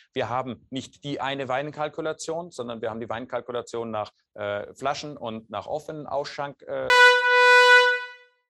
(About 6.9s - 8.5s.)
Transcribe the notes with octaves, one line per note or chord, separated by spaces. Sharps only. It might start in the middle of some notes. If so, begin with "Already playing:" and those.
Already playing: B4
B4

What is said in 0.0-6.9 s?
Wir haben nicht die eine Weinkalkulation, sondern wir haben die Weinkalkulation nach Flaschen und nach offenen Ausschank